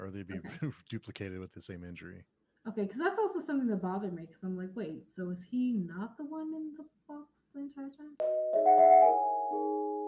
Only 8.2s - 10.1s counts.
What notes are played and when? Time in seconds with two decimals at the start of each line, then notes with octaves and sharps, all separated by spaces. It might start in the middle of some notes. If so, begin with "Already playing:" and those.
Already playing: F#4 B4 D#5
8.53 D#4 G#4 C#5 E5
8.66 F#5
8.78 E5
8.90 F#5
9.02 E4 A#4 C#5 G#5
9.51 D#4 G#4 C#5